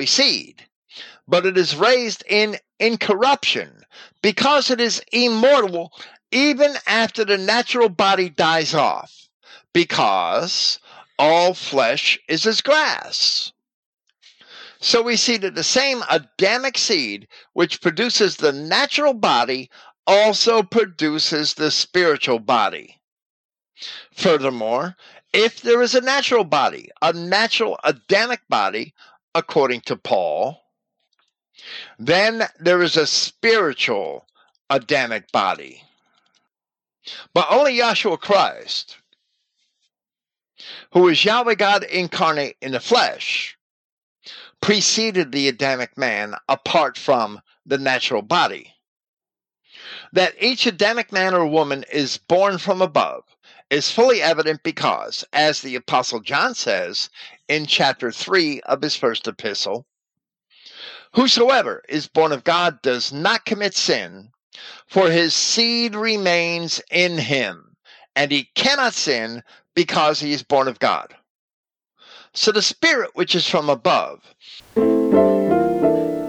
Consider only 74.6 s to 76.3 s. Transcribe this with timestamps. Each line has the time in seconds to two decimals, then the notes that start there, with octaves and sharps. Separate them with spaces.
74.76 A3 C4 E4
75.12 G3 D4 A4 C5 E5
75.47 E3 A#3 F4
75.82 E3 A#3 D4 A4 E5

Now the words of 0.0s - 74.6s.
seed, but it is raised in incorruption because it is immortal even after the natural body dies off, because all flesh is as grass. So we see that the same Adamic seed, which produces the natural body, also produces the spiritual body. Furthermore, if there is a natural body, a natural Adamic body, according to Paul, then there is a spiritual Adamic body. But only Yahshua Christ who is Yahweh God incarnate in the flesh, preceded the Adamic man apart from the natural body. That each Adamic man or woman is born from above is fully evident because, as the Apostle John says in chapter 3 of his first epistle, Whosoever is born of God does not commit sin, for his seed remains in him, and he cannot sin because he is born of God. So the Spirit which is from above